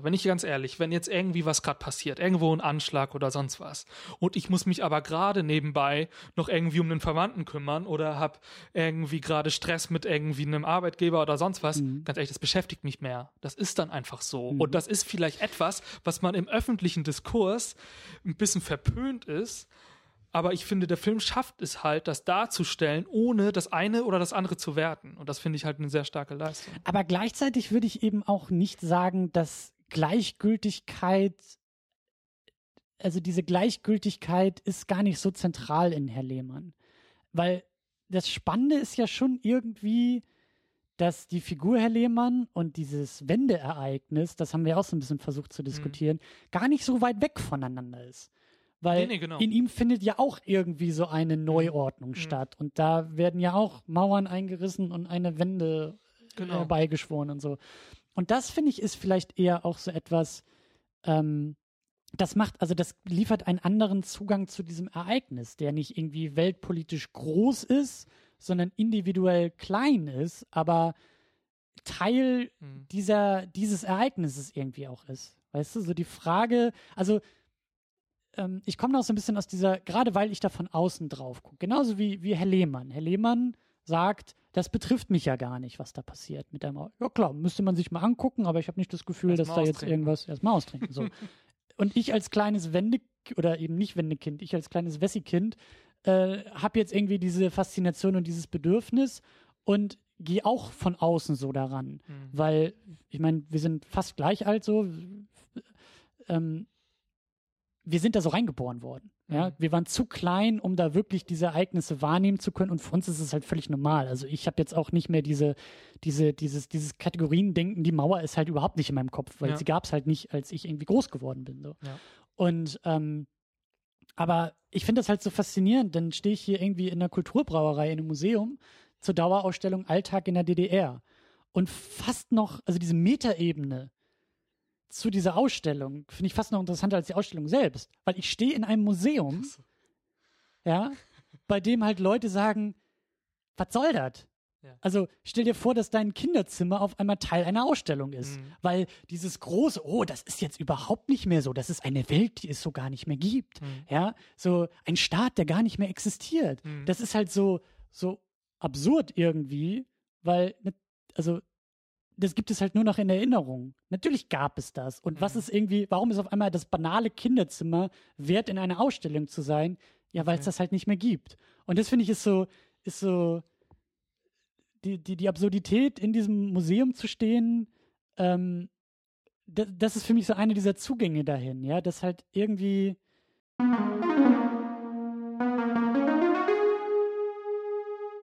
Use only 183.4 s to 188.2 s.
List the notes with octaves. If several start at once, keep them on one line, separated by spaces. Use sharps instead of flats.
B3
A#3
G#3
F4
D#4
C#4
B3
A#3
B3
A#3
A#3
C#4
D#4
F4
F#4
G#4